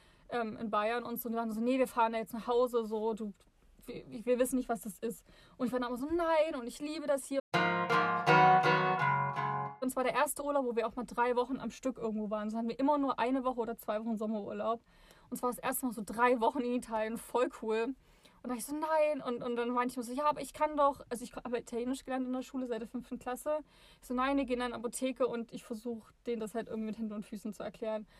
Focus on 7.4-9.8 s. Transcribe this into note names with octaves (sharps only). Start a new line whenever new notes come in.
G#2 F3 A#3
G#2 F3 A#3
F2 D#3 F#3 B3 F#4
F2 D#3 F#3 B3 F#4
F#2 C#3 G#3
F#2 C#3 G#3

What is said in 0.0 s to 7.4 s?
ähm, in Bayern und so. Und die waren so, nee, wir fahren da jetzt nach Hause, so, du, wir, wir wissen nicht, was das ist. Und ich war dann immer so, nein, und ich liebe das hier.